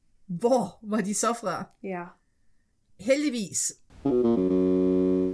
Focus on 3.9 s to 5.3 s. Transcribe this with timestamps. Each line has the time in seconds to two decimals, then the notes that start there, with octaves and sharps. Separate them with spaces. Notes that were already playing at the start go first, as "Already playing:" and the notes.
4.05 C#3
4.10 B2
4.24 A#2
4.36 F#2
4.50 F#2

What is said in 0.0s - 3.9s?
hvor var de så fra? Ja. Heldigvis,